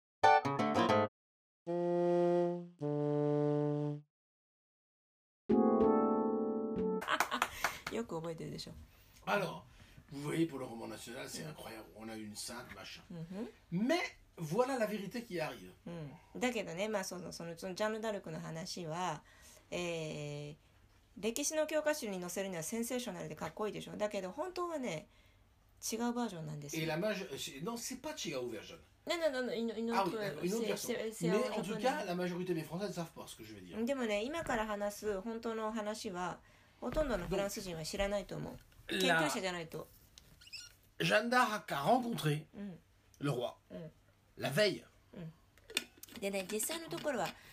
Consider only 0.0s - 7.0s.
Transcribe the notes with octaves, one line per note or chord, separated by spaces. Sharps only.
A4 D5 F#5 G5 A5
C#3
D3 A3
F3 F#3 A#3 E4 F4
G#2 A3
F3
D3
A3 A#3 C4 E4 F#4 G#4
D4 A4
F#3 A4